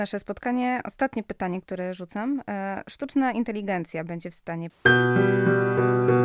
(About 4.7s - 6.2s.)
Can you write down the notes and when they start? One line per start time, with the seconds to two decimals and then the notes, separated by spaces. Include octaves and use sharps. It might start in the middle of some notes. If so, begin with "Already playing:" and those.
4.85 B2 G6
5.16 G3
5.46 G3
5.77 B2
6.08 B2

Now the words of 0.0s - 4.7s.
nasze spotkanie, ostatnie pytanie, które rzucam. E, sztuczna inteligencja będzie w stanie